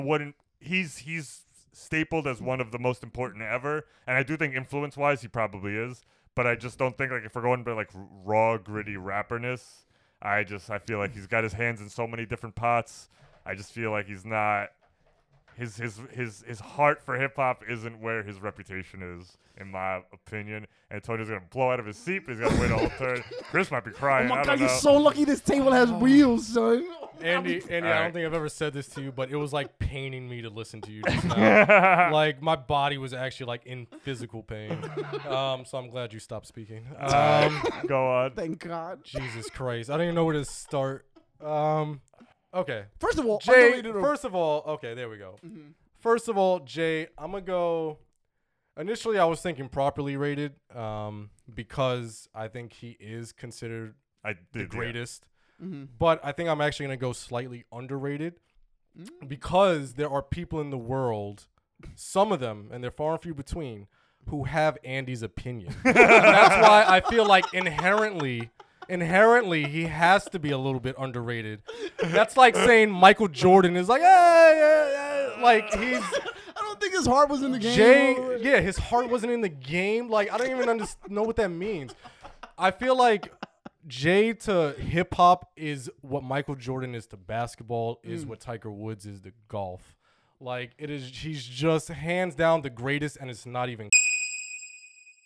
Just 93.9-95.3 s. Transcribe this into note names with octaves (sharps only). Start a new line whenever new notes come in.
D#7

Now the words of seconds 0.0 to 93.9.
wouldn't he's he's stapled as one of the most important ever. And I do think influence wise he probably is. But I just don't think like if we're going by like raw, gritty rapperness, I just I feel like he's got his hands in so many different pots. I just feel like he's not his his his his heart for hip hop isn't where his reputation is, in my opinion. Antonio's gonna blow out of his seat, but he's gotta wait a whole turn. Chris might be crying. Oh my I god, don't you're know. so lucky this table has wheels, son. Andy, Andy, I don't think I've ever said this to you, but it was like paining me to listen to you just now. like my body was actually like in physical pain. Um, so I'm glad you stopped speaking. Um, Go on. Thank God. Jesus Christ, I don't even know where to start. Um, okay, First of all, Jay. underrated or- First of all, okay, there we go. First of all, Jay, I'm gonna go. Initially, I was thinking properly rated, um, because I think he is considered I did the yeah. greatest. Mm-hmm. But I think I'm actually gonna go slightly underrated Mm. because there are people in the world, some of them, and they're far and few between, who have Andy's opinion. and that's why I feel like inherently, inherently, he has to be a little bit underrated. That's like saying Michael Jordan is like, yeah, yeah, yeah. like he's I don't think his heart was in the game. Jay, yeah, his heart wasn't in the game. Like I don't even under- know what that means. I feel like Jay to hip hop is what Michael Jordan is to basketball, is mm. what Tiger Woods is to golf. Like it is, he's just hands down the greatest, and it's not even